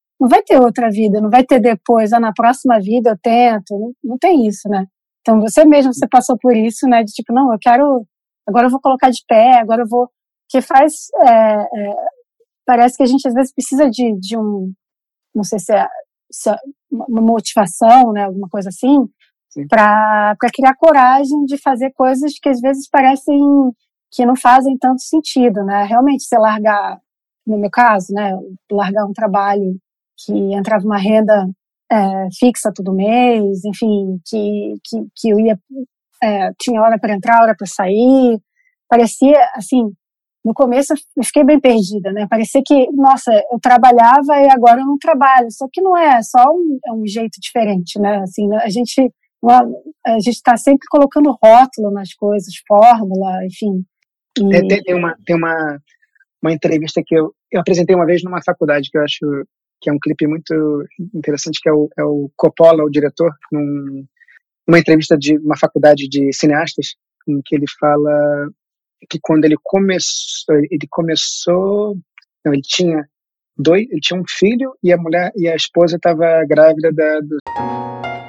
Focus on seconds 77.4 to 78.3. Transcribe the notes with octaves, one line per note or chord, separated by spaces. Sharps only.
A#5
B2 A#3 C#4 G#5
F5